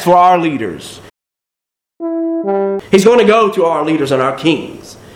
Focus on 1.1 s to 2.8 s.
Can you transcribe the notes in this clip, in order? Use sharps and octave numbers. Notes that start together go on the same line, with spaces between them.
E4
G3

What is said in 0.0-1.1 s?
for our leaders.